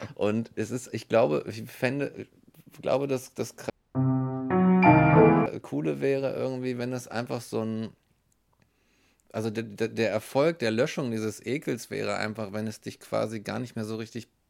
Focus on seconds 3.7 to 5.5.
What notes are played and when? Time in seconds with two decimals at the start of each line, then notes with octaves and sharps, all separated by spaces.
3.95 C3
4.50 F#3
4.83 C2 D#3 F5 A5 D7
5.13 E3 G#3 A3 B3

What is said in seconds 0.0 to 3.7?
Und es ist, ich glaube, ich fände, ich glaube, dass das